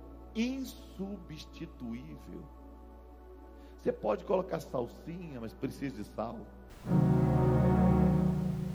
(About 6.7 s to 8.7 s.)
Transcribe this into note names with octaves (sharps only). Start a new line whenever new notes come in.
D2 C3 D#3 F#3